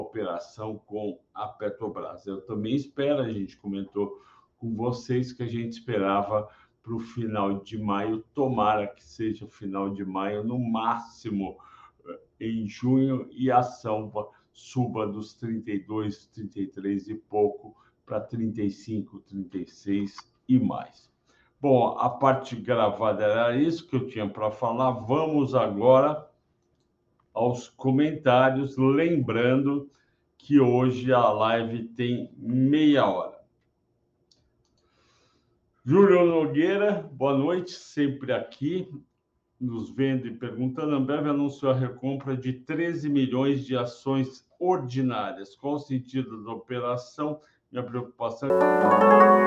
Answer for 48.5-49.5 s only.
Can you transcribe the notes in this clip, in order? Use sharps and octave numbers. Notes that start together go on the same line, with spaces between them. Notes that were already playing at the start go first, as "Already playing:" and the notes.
Already playing: F#2 E4 F#4 A4
D4
G#2 F#3 B3
C#5
A4
G#4
F#4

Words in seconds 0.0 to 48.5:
operação com a Petrobras. Eu também espero, a gente comentou com vocês que a gente esperava para o final de maio, tomara que seja o final de maio, no máximo em junho, e a ação suba dos 32, 33 e pouco para 35, 36 e mais. Bom, a parte gravada era isso que eu tinha para falar. Vamos agora aos comentários, lembrando que hoje a live tem meia hora. Júlio Nogueira, boa noite, sempre aqui, nos vendo e perguntando. Ambev anunciou a recompra de 13 milhões de ações ordinárias. Qual o sentido da operação? Minha preocupação